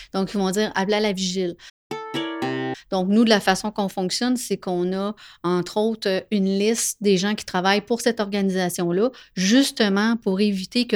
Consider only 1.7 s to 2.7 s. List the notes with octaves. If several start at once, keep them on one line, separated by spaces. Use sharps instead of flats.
A4
E4 A#4 C#5 D5
C3